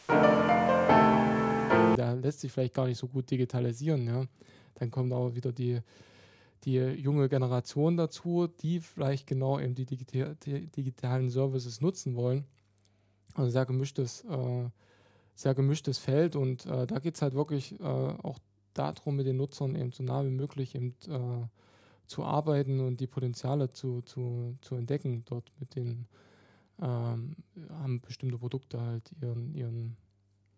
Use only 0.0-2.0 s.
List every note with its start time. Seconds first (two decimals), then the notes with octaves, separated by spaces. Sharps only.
0.09 F1 F2 D3 A3 A#4
0.23 D5
0.49 F5
0.69 C5
0.89 D2 C3 D#3 A3 A4
1.70 A2 F3 A3 A#4